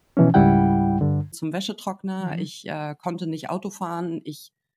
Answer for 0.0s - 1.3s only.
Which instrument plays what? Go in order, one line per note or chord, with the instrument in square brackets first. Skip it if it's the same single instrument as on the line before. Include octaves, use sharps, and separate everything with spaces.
[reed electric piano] B2 E3 F3 C#4
C#2 G#2 G3 E4 F#5 G5
G2 D3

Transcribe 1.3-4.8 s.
zum Wäschetrockner, mhm. ich äh, konnte nicht Auto fahren, ich